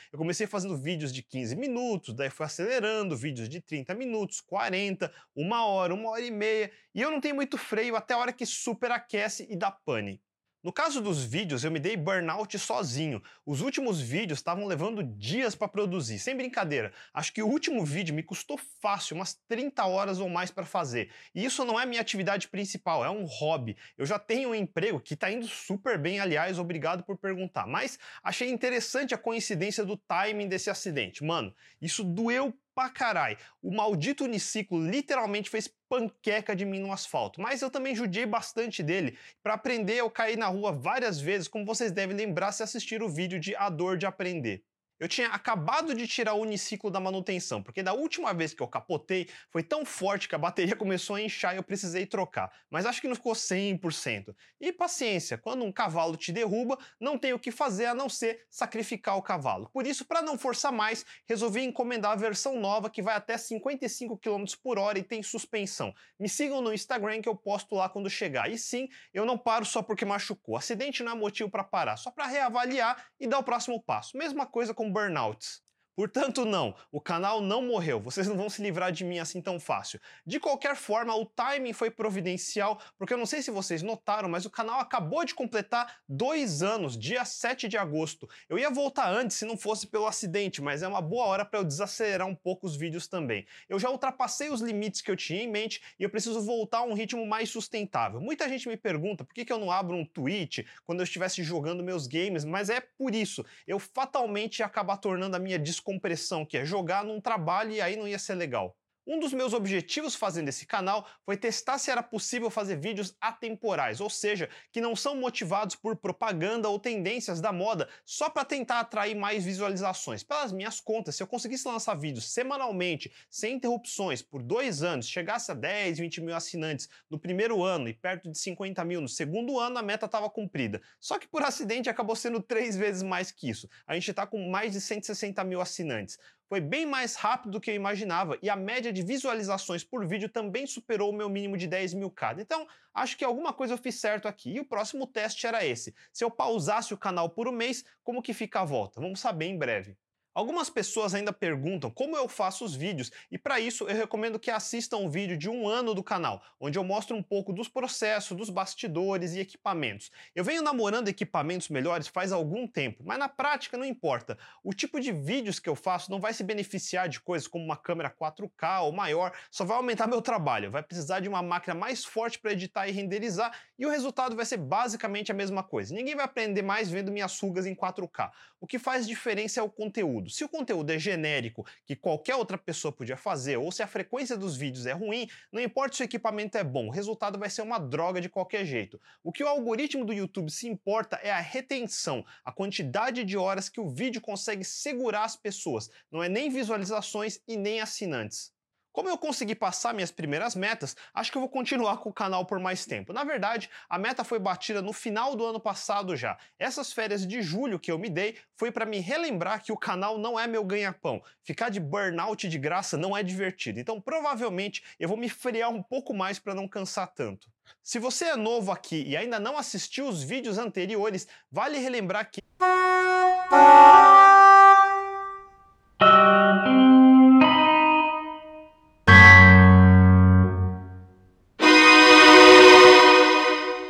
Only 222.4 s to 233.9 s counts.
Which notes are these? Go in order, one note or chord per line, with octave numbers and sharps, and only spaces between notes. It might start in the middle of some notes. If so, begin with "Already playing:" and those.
F#4
C#4 D4 F#4
G4
G3 F#4 D#5 E6
C4
D#4 B5
F#2 A3 C#6 G6 G#6 B6
D#4 F#4 B4 C6 D#6